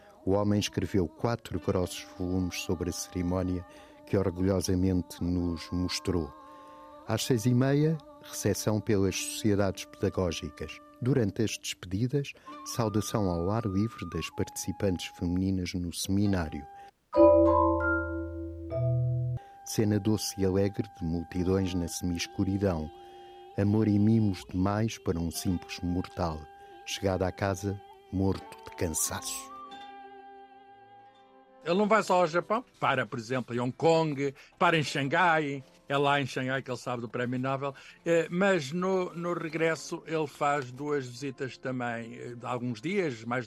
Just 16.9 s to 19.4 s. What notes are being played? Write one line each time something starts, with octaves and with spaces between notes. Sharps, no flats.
E2 E4 C5 D5 B5 D#6
C5 A5 B5 C6
F6
B2 E5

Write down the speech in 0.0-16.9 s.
O homem escreveu quatro grossos volumes sobre a cerimónia que orgulhosamente nos mostrou. Às seis e meia, recepção pelas sociedades pedagógicas. Durante as despedidas, saudação ao ar livre das participantes femininas no seminário,